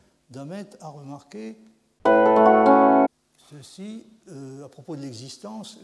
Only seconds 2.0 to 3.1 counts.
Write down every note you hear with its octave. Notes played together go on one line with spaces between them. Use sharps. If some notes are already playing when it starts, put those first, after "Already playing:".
A2 B4
A4
A3
F#4
C#4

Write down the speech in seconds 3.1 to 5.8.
ceci euh, à propos de l'existence.